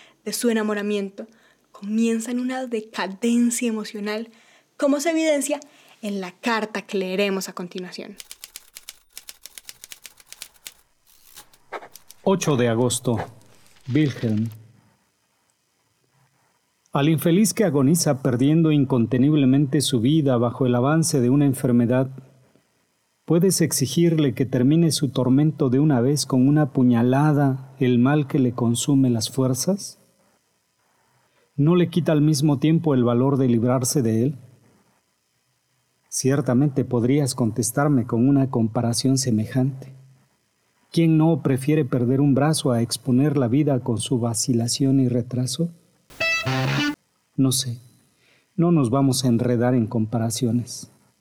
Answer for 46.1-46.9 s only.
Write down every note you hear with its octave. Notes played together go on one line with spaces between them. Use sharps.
E5
C3
C#2
D4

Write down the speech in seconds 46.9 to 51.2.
No sé, no nos vamos a enredar en comparaciones.